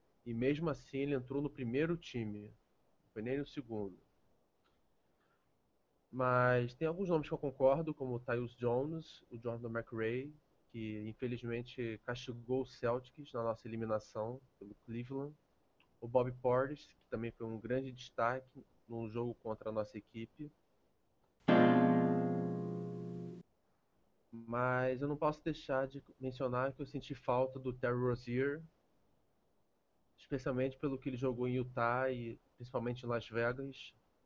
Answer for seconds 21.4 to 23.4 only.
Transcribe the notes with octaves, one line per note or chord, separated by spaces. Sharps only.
B2 F3 G#3 C4 D4 F4